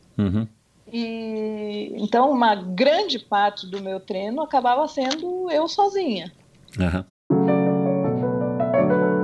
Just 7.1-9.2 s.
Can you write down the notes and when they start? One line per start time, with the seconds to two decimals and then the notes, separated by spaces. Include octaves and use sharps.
7.30 C#3 F#3 A3
7.48 D5
7.67 D5
7.86 C#5
8.04 B2 F#3 A3 A4
8.22 B4
8.41 D5
8.60 E5
8.74 C#5
8.77 D3 F#3 A3 D5
8.90 B4
9.02 A4